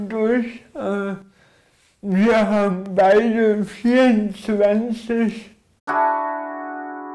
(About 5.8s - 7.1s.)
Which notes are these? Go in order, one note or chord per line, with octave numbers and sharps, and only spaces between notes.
D4 E4 F#4 G#4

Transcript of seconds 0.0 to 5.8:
durch, aber wir haben beide 24